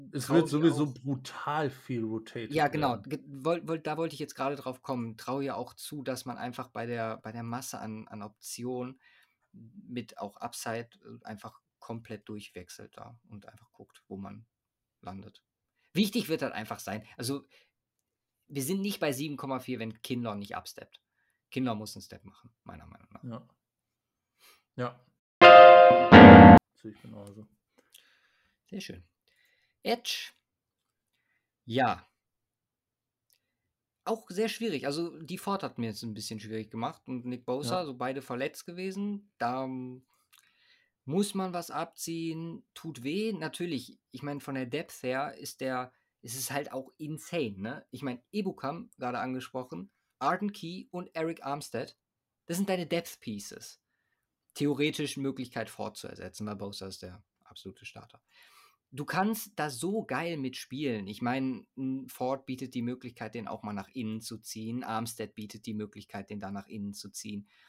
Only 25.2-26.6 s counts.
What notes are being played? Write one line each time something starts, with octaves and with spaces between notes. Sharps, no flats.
F4 C5 D#5 F5
F2 G#2 A#3 B3 C#4 D4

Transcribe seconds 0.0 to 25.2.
Es wird sowieso auch, brutal viel rotated. Ja, genau. Woll, woll, da wollte ich jetzt gerade drauf kommen. Traue ja auch zu, dass man einfach bei der, bei der Masse an, an Optionen mit auch Upside äh, einfach komplett durchwechselt da und einfach guckt, wo man landet. Wichtig wird halt einfach sein, also wir sind nicht bei 7,4, wenn Kinder nicht absteppt. Kinder muss einen Step machen, meiner Meinung nach. Ja. Ja,